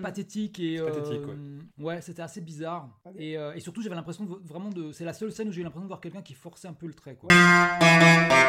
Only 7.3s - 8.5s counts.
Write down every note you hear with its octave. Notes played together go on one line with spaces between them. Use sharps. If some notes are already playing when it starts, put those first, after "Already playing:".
Already playing: F3
E3
E3
C3